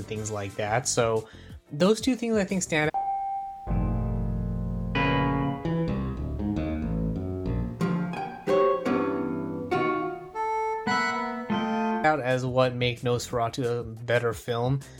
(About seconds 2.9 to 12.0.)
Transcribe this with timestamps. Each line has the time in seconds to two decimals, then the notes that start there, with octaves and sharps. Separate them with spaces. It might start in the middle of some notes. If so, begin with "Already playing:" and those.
2.94 G5
3.67 G1 F2 A#2 D#3 A3
4.95 C#3 A#3 B4
5.65 E3
5.88 C2
6.17 D1
6.39 G#2
6.56 D#2
6.82 A1
7.16 F#2
7.46 A#1
7.81 D2 F3
8.13 G5 G#5
8.47 F#3 G4 C5 C#5
8.85 E2 G2 E3 B3 C#4
9.71 D#3 F4 F#4
10.34 A4
10.87 A#3 E5 F#5 B5 F#6
11.14 B3
11.50 A3 F4 D#5 G5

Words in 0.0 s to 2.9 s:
things like that. So those two things I think stand